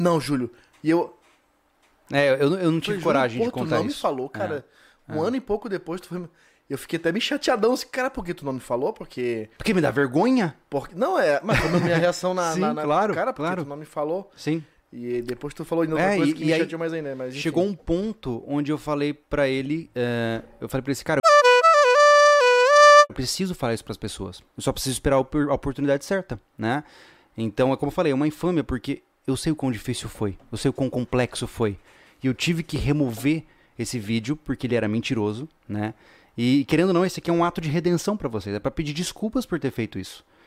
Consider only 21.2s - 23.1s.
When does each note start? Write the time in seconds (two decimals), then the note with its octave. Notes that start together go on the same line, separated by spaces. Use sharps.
21.24 E5
21.29 D5
21.43 B4
21.62 E5
21.74 D5
21.84 B4
21.95 D5
22.41 B4
22.70 D5